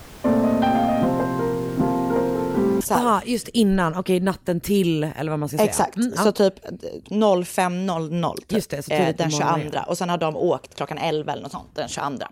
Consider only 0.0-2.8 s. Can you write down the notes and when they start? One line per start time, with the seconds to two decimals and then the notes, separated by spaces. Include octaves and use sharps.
0.24 A#2 A3 C4 D5
0.43 D#5
0.62 G5
0.75 F5
0.88 D#5
1.00 C3 F3 C4
1.20 C5
1.39 A#4
1.77 C3 F3 A#3
2.10 A#4
2.16 C5
2.35 A4
2.54 A2 G3 C4 G4